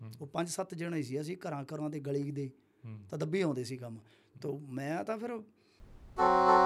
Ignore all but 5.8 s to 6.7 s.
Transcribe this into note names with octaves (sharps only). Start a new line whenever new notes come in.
F#3 C4 F#4 A4
A4